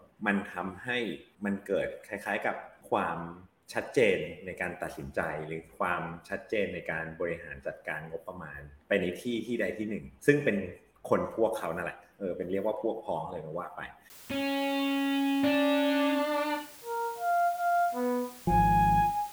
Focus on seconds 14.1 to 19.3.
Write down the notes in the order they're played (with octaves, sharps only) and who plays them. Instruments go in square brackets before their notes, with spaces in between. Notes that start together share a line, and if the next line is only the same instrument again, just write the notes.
[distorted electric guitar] C#4
[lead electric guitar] D4
[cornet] A#4
F5
F5
B3
[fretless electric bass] G#1 F3 [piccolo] G#5